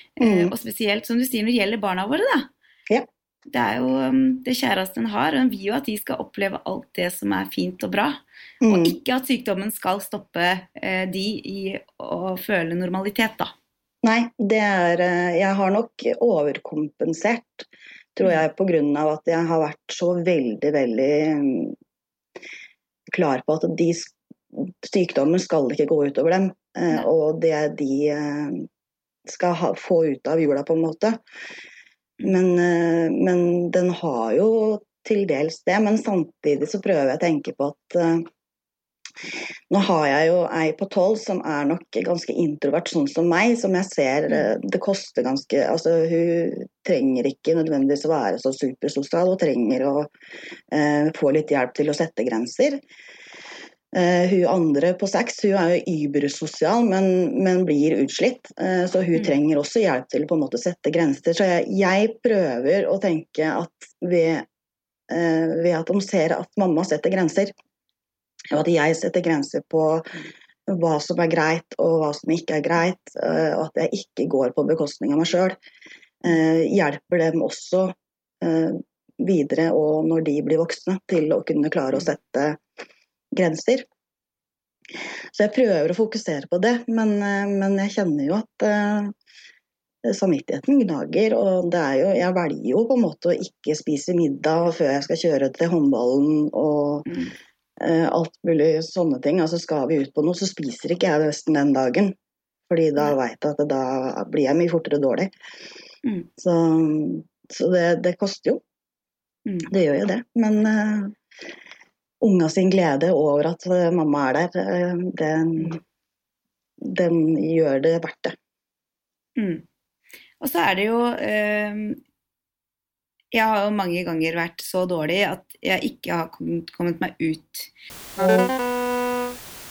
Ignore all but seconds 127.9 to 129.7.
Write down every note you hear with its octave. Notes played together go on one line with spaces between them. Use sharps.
F#3 G3
A3
B3
C4
B3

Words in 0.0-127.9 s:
Eh, Mm. og spesielt som du sier når det gjelder barna våre, da. Ja. Det er jo um, det kjæreste en har, og en vil jo at de skal oppleve alt det som er fint og bra. Og Mm. ikke at sykdommen skal stoppe eh, de i å føle normalitet, da. Nei, det er eh, Jeg har nok overkompensert, tror jeg, pga. at jeg har vært så veldig, veldig mm, klar på at de sykdommen skal ikke gå utover dem. Eh, Og det de eh, skal ha, få ut av jula, på en måte. Men, eh, men den har jo til dels det. Men samtidig så prøver jeg å tenke på at nå har jeg jo ei på tolv som er nok ganske introvert, sånn som meg. Som jeg ser eh, det koster ganske Altså hun trenger ikke nødvendigvis å være så supersosial, hun trenger å eh, få litt hjelp til å sette grenser. Eh, hun andre på seks hun er jo übersosial, men, men blir utslitt. Eh, så hun Mm. trenger også hjelp til å på en måte sette grenser. Så jeg, jeg prøver å tenke at ved, eh, ved at de ser at mamma setter grenser, og at jeg setter grenser på hva som er greit og hva som ikke er greit, og at jeg ikke går på bekostning av meg sjøl, hjelper dem også eh, videre og når de blir voksne, til å kunne klare å sette grenser. Så jeg prøver å fokusere på det, men, eh, men jeg kjenner jo at uh, samvittigheten gnager. Og det er jo, jeg velger jo på en måte å ikke spise middag før jeg skal kjøre til håndballen og Mm. eh, alt mulig sånne ting. Altså skal vi ut på noe, så spiser ikke jeg nesten den dagen. Fordi da veit jeg at da blir jeg mye fortere dårlig. Mm. Så, så det, det koster jo. Mm. Det gjør jo det. Men uh, unga sin glede over at eh, mamma er der, eh, den, den gjør det verdt det. Mm. Og så er det jo eh, Jeg har jo mange ganger vært så dårlig at jeg ikke har kommet, kommet meg ut